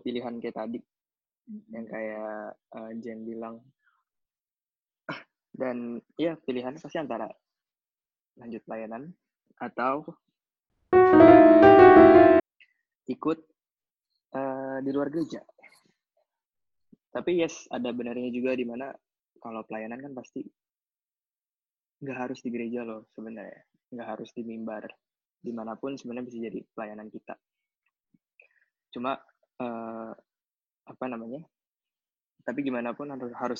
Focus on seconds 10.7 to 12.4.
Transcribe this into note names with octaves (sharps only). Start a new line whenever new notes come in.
F#4
D#4
E4
F4
G4
F#4
E4
F4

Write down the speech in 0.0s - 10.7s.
pilihan kayak tadi mm-hmm. yang kayak uh, Jen bilang dan ya pilihannya pasti antara lanjut pelayanan atau